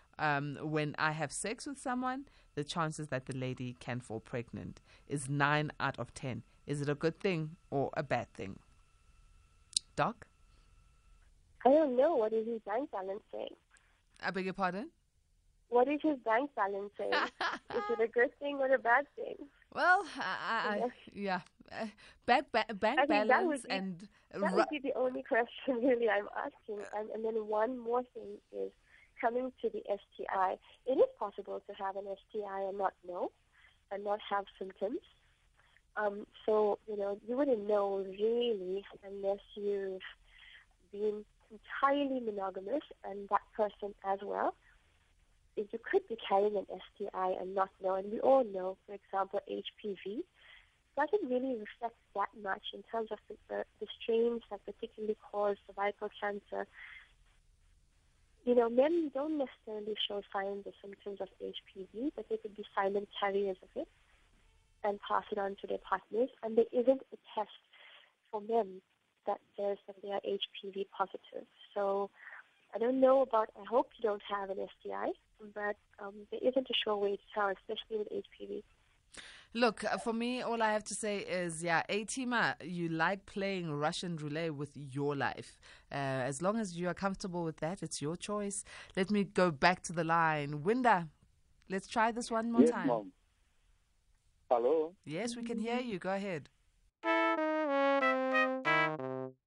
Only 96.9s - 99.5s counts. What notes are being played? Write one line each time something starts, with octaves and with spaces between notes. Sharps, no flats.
E4 A4
D#4
C#4
C4 E5
D#5
D#3 E4
C3